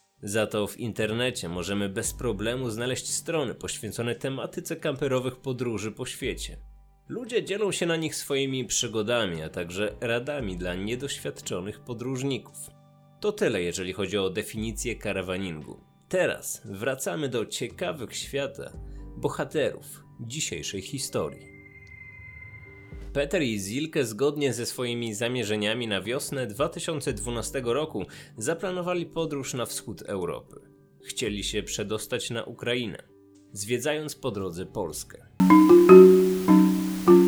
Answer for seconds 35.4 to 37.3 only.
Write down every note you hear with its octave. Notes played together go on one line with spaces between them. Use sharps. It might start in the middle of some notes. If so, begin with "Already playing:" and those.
Already playing: F#3 C#4
D#4
F4
F#3 C#4 F#4
F#3 C#4 D#4
F#3 C#4 F4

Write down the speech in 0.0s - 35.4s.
Za to w internecie możemy bez problemu znaleźć strony poświęcone tematyce kamperowych podróży po świecie. Ludzie dzielą się na nich swoimi przygodami, a także radami dla niedoświadczonych podróżników. To tyle, jeżeli chodzi o definicję karawaningu. Teraz wracamy do ciekawych świata bohaterów dzisiejszej historii. Peter i Zilke zgodnie ze swoimi zamierzeniami na wiosnę 2012 roku zaplanowali podróż na wschód Europy. Chcieli się przedostać na Ukrainę, zwiedzając po drodze Polskę.